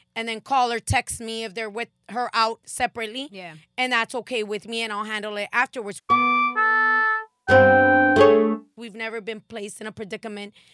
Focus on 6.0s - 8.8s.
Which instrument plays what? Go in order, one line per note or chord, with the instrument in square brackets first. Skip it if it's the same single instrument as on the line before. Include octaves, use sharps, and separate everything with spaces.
[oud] B3 [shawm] D6
[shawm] A4
[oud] G2 B3 C4 [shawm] G5
[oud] A3 G#4 C#5